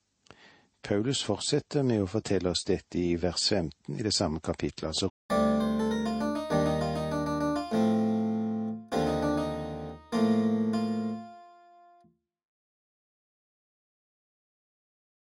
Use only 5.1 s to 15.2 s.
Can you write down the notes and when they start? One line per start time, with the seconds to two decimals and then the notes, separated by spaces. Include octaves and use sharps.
5.30 D2 C3 G3 D5
5.60 C5
5.79 A4
5.91 A#4
6.06 F4
6.21 D4
6.35 D#4
6.50 D#2 D#3 G3 D4
6.66 D#4
6.81 F4
6.96 D#4
7.12 D4
7.26 D4
7.41 D4
7.56 F4
7.72 A2 F3 C4
8.92 D#2 D3 F3 C4 F4
9.07 D#4
9.23 D4
9.38 D#4
10.12 A2 F3 A#3 F4
10.73 F4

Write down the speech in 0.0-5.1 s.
Paulus fortsetter med å fortelle oss dette i vers 15 i det samme kapittelet, altså